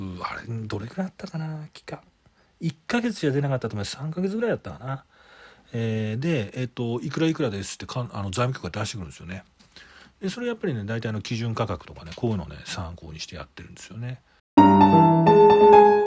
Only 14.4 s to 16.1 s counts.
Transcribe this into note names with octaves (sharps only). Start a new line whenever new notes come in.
G2 A#5
A5
E3
G#3 A5
A5
G#3
G#5